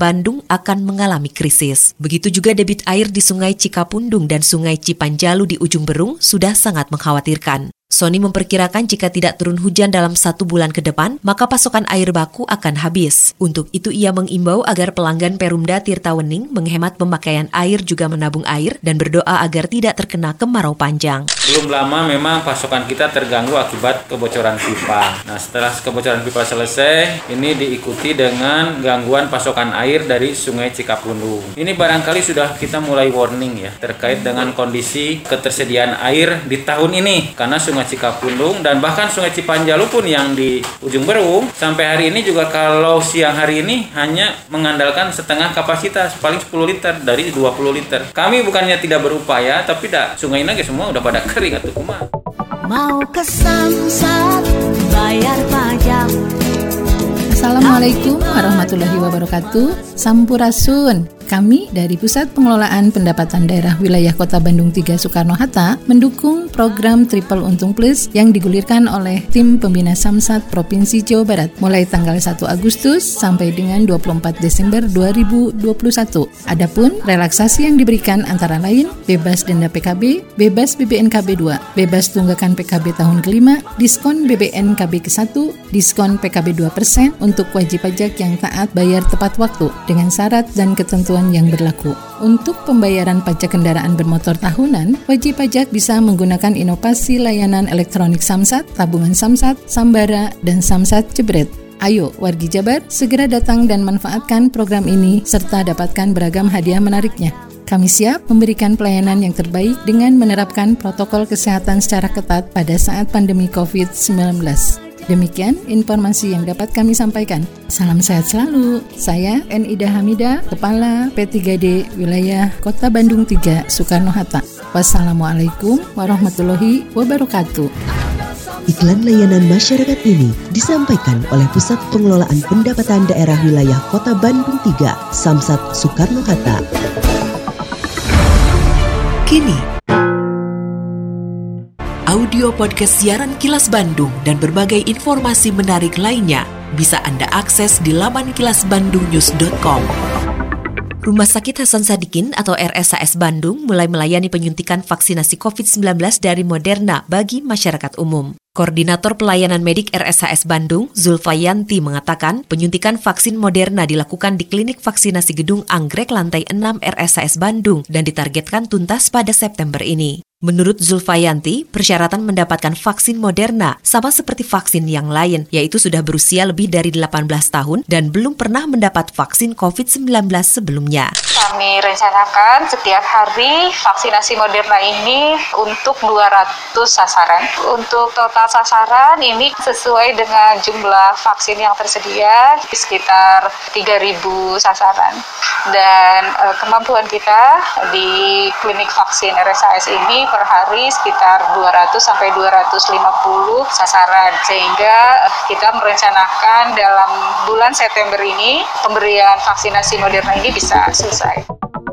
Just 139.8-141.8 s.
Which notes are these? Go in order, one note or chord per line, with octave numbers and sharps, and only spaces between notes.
A#2 F3 B4 G#5